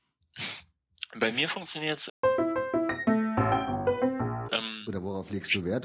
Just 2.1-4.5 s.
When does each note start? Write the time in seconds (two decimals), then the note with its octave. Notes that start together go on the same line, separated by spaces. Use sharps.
2.23 C5
2.38 E4
2.56 C5
2.74 E4
2.89 A#6
3.07 A3
3.37 A1
3.52 G5
3.68 G1
3.87 B4
4.02 C4
4.20 A#1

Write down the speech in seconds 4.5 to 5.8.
Ähm, oder worauf legst du Wert?